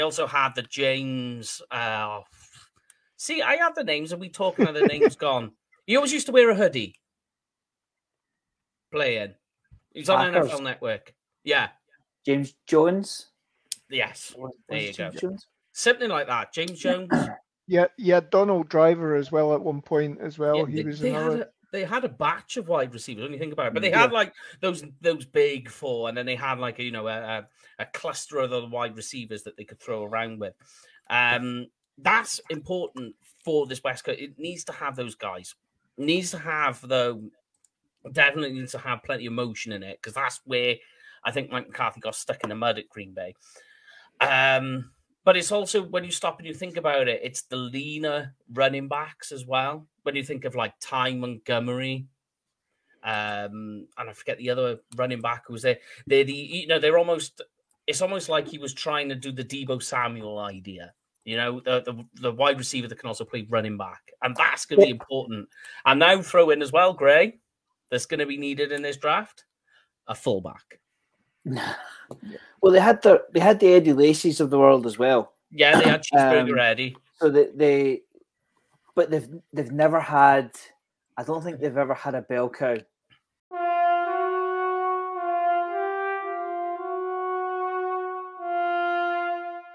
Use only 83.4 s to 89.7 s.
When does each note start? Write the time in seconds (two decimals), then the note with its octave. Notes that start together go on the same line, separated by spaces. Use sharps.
83.53 F4
84.07 F#4
85.15 F4
85.69 G4
86.24 F4
86.77 F#4
88.40 F4